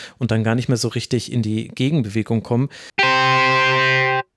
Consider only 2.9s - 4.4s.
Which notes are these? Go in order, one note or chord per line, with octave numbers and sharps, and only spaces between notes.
G4 C5